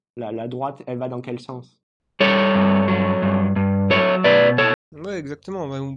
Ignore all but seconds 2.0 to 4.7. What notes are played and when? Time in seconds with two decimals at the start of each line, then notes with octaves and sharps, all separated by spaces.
2.20 G3 A4 C#5
2.55 G2
2.88 F#3
3.22 G2
3.56 G2
3.90 F#3 A4 C#5
4.24 B2 B4 D5
4.58 A4 C#5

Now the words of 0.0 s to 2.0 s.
la, droite, elle va dans quel sens?